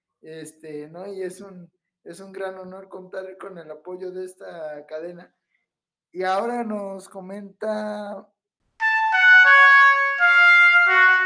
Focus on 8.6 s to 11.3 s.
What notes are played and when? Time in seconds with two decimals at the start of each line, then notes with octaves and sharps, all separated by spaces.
8.81 A5
9.13 F#5
9.45 C#5
10.21 F5
10.87 F#4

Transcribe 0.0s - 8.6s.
este, ¿no? Y es un, es un gran honor contar con el apoyo de esta cadena. Y ahora nos comenta